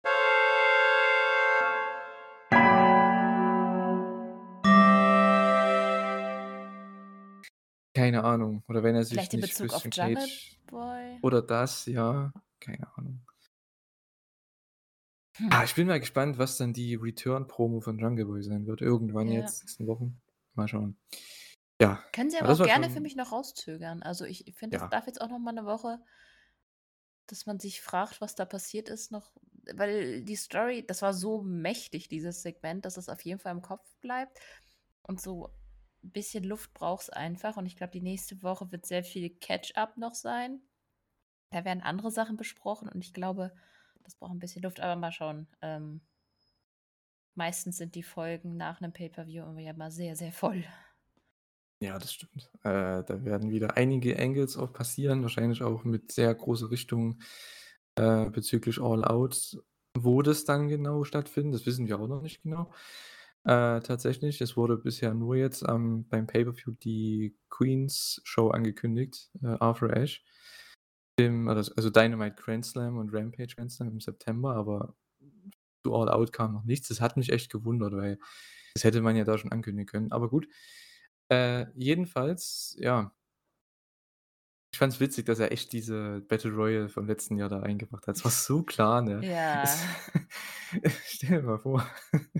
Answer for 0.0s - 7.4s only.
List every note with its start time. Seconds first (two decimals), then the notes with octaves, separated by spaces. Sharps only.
0.05 A4 C5 C#5 F5
2.52 F#3 A3 A#3 D5 G5 B5 G#6 B6
4.64 G3 C4 G4 E5 D6 A#6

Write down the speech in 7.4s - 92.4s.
Keine Ahnung. Oder wenn er sich Vielleicht in nicht Bezug auf Christian Jungle Cage Boy? oder das, ja, keine Ahnung. Ah, Hm. ich bin mal gespannt, was dann die Return-Promo von Jungle Boy sein wird. Irgendwann Ja. jetzt, nächsten Wochen. Mal schauen. Ja, Können Sie aber aber auch gerne für schon mich noch rauszögern. Also, ich finde, das Ja. darf jetzt auch noch mal 'ne Woche dass man sich fragt, was da passiert ist noch weil die Story das war so mächtig, dieses Segment, dass es auf jeden Fall im Kopf bleibt. Und so 'n bisschen Luft braucht's einfach. Und ich glaube, die nächste Woche wird sehr viel Catch-up noch sein. Da werden andere Sachen besprochen und ich glaube, das braucht 'n bisschen Luft, aber mal schauen. Ähm meistens sind die Folgen nach 'nem Pay-per-View immer sehr, sehr voll. Ja, das stimmt. Äh, da werden wieder einige Angles auch passieren, wahrscheinlich auch mit sehr großer Richtung, äh, bezüglich All Out. Wo das dann genau stattfindet, das wissen wir auch noch nicht genau. Äh, tatsächlich, es wurde bisher nur jetzt, ähm, beim Pay-per-View die Queens Show angekündigt, äh, Arthur Ashe. Im also Dynamite Grand Slam und Rampage Grand Slam im September, aber zu All Out kam noch nichts. Das hat mich echt gewundert, weil das hätte man ja da schon ankündigen können. Aber gut. Äh, jedenfalls, ja ich fand's witzig, dass er echt diese Battle Royal vom letzten Jahr da eingebracht hat. Es war so klar, ne? Ja. Es stell dir mal vor.